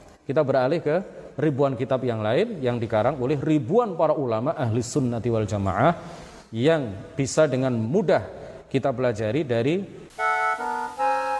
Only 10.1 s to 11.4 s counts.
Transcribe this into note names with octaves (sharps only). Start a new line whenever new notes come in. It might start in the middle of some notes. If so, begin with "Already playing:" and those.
A4 E5 F#5
B3 D4 A#4
C#4 C5 G#5 A#5 E6